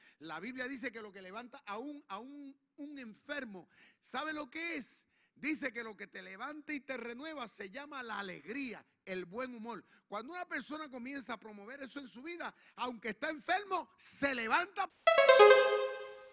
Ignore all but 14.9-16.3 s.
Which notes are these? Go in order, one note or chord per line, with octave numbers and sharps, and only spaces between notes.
E5
C#5
C5
G#4
C5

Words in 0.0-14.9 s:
La Biblia dice que lo que levanta a un, a un, un enfermo, ¿sabe lo que es? Dice que lo que te levanta y te renueva se llama la alegría, el buen humor. Cuando una persona comienza a promover eso en su vida, aunque está enfermo, se levanta